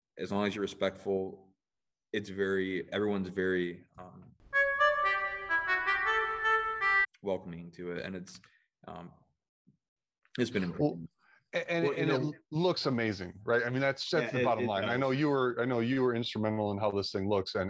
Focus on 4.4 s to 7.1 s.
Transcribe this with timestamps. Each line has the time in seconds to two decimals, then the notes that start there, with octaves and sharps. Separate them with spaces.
4.54 C#5
4.80 D5
5.05 G4
5.50 E4
5.68 F#4
5.87 G4
6.06 A4
6.44 A4
6.81 G4